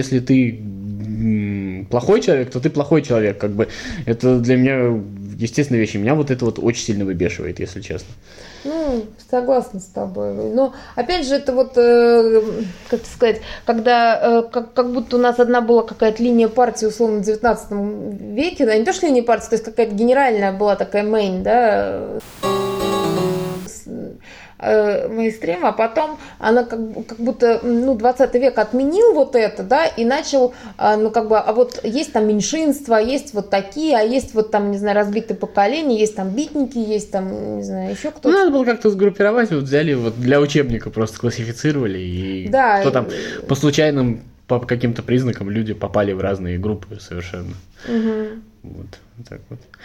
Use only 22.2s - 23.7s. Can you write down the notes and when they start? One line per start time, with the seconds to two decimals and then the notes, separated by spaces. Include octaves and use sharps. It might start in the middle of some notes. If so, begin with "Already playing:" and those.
22.43 B2 G3 C#4 C#5
22.80 A2 G3 C#4 C#5
22.92 C#4 C#5
23.04 E3 E4
23.16 B2 F#3